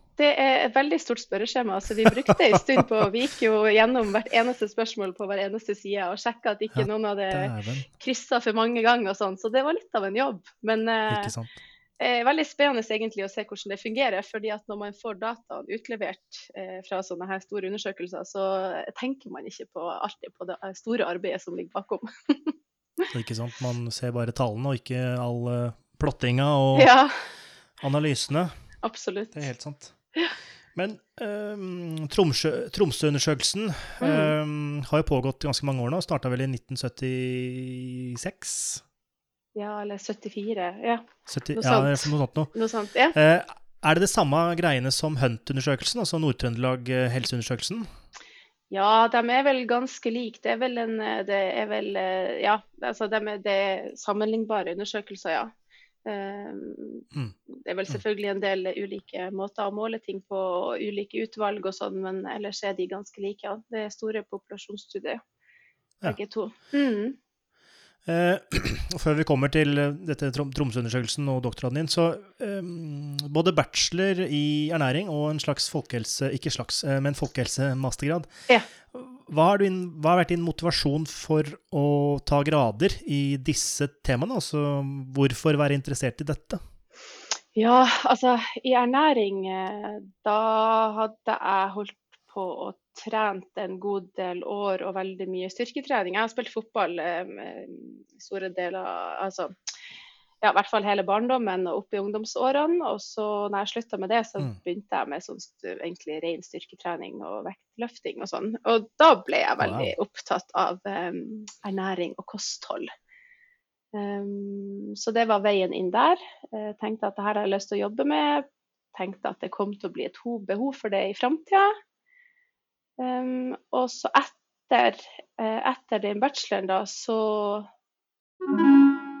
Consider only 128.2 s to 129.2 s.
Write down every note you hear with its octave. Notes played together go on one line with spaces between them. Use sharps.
F#4
C#4
G#3
E4
C#4